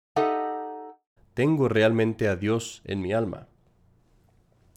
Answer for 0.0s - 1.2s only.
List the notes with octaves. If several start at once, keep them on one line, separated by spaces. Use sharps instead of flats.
D#4 G4 A4 D#5 E5 F#5